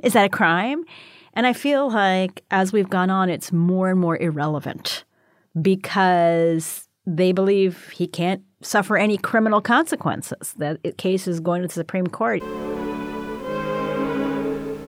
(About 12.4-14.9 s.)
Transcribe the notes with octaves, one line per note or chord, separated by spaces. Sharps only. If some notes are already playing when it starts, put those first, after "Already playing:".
Already playing: D3 F#3 A3 D4 C5
B4
D#3 G#3 C#4 C5
B4
A4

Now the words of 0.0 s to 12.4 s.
Is that a crime?" And I feel like as we've gone on, it's more and more irrelevant because they believe he can't suffer any criminal consequences. That case is going to the Supreme Court.